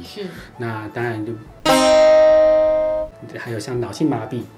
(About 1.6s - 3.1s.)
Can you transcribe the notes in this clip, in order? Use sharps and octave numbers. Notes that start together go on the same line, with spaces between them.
C4 D#4